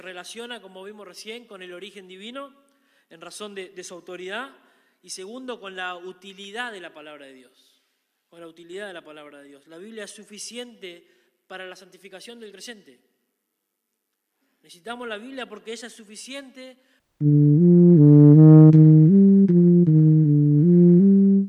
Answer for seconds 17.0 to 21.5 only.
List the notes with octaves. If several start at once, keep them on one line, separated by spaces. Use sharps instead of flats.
D3
F3
D3
D#3
D#3
G3
F3
D#3
D3
F3
G3